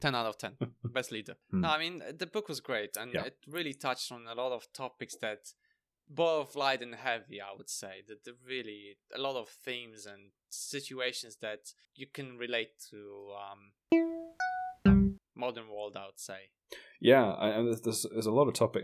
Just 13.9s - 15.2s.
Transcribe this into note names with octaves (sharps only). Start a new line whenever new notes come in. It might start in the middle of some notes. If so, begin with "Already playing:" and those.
E4
F#5
B1 F2 G3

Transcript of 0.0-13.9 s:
10 out of 10. Best leader. Hmm. No, I mean, the book was great, and Yeah. it really touched on a lot of topics that both light and heavy, I would say. That the really, a lot of themes and situations that you can relate to um,